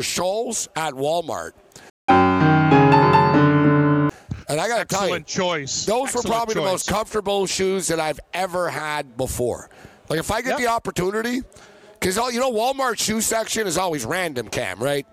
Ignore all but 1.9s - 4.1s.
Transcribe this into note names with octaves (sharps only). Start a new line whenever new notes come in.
F#2 G5
D#3
C#3 G#5
A5
F#2
A5
D3
D3